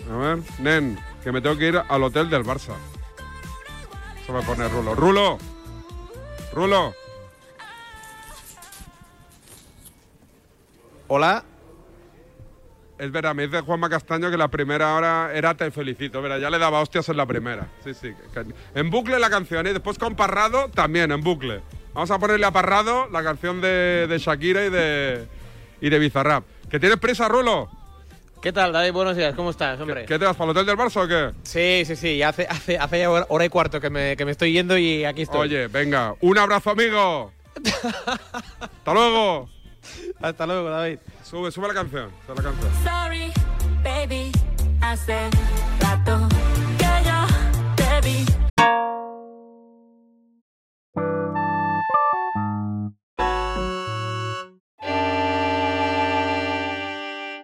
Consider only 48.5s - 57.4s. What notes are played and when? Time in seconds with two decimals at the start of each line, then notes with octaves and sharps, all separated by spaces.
48.58 A#3 A#4 C#5
50.96 G2 E3 D4 B4
51.35 A5
51.90 C5 D5
52.13 F#4
52.35 G#2
53.19 G#1 F#4 B4 C#5 A5 E6 F#6 G#6
53.56 F#3
53.87 A2
54.83 F#2 D4 G4 A5